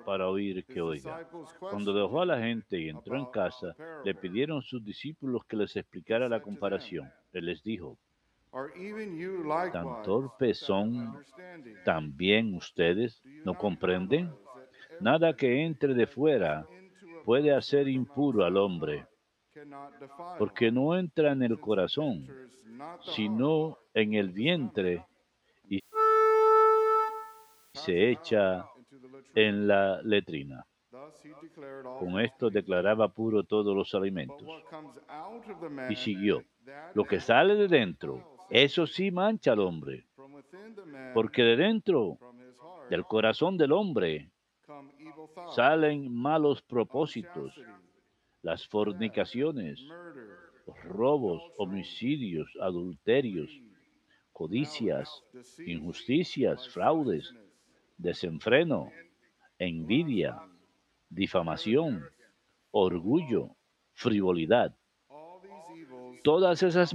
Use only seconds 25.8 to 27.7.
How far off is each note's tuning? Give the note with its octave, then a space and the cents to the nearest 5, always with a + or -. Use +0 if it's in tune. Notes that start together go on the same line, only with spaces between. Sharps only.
A4 -5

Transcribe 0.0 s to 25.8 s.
para oír, que oiga. Cuando dejó a la gente y entró en casa, le pidieron sus discípulos que les explicara la comparación. Él les dijo, ¿tan torpes son también ustedes? ¿No comprenden? Nada que entre de fuera a puede hacer impuro al hombre, porque no entra en el corazón, sino en el vientre y